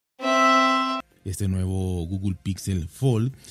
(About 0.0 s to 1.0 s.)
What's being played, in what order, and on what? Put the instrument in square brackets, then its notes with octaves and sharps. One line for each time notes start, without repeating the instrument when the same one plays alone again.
[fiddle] C4 E5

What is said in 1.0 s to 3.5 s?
este nuevo Google Pixel Fold